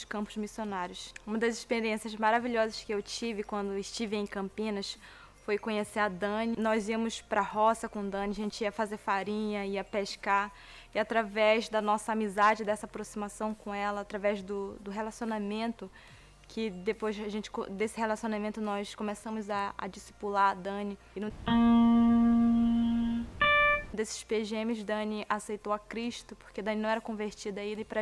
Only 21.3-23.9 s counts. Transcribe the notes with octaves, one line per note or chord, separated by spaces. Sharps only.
A#3
D5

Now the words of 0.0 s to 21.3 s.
campos missionários. Uma das experiências maravilhosas que eu tive quando estive em Campinas foi conhecer a Dani. Nós íamos para a roça com Dani, a gente ia fazer farinha, ia pescar. E através da nossa amizade, dessa aproximação com ela, através do, do relacionamento, que depois a gente desse relacionamento nós começamos a, a discipular a Dani. E num